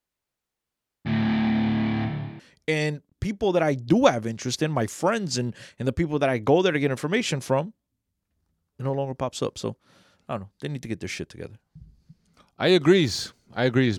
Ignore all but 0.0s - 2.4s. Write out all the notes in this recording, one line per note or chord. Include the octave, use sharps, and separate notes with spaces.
D2 A2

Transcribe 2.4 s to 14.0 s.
And people that I do have interest in, my friends and and the people that I go there to get information from, it no longer pops up. So I don't know. They need to get their shit together. I agrees. I agrees.